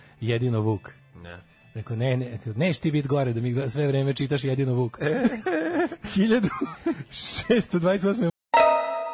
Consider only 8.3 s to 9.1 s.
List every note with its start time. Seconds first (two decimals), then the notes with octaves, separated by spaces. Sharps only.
8.54 A#5
8.57 E5
8.60 D#5